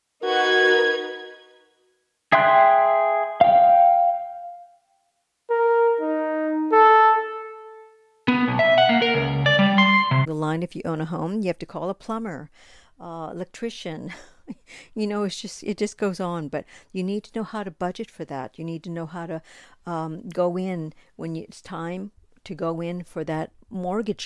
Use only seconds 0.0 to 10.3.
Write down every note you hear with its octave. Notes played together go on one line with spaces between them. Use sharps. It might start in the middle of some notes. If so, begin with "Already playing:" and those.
D#4 F#4 A#4 B4 G#6
G#4 E5 G5 C6 F#6
F5 G5
A#4
D#4
A4
B3
B1
E5
F#5
A#3
A#4
C#2
D5
G3
C6
C3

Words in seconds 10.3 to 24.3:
the line if you own a home you have to call a plumber uh, electrician. You know it's just it just goes on but you need to know how to budget for that. You need to know how to um, go in when you, it's time to go in for that mortgage